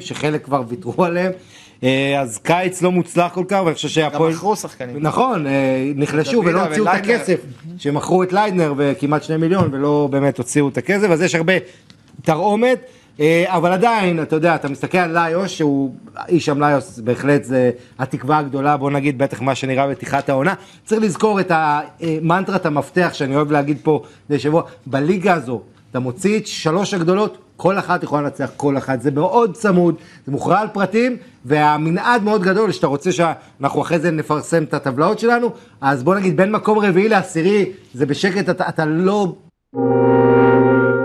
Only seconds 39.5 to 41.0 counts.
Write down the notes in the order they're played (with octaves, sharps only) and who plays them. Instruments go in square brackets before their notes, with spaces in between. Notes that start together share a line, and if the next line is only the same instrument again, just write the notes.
[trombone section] B2 G4 A#4 [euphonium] C4